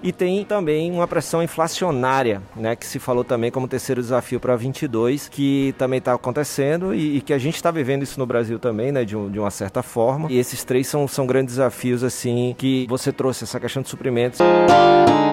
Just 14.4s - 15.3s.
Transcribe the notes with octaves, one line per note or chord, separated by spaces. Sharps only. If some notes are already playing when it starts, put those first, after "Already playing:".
Already playing: F3 G#3 D#4
D3 G3 D4 F4
D3 G#3 D#4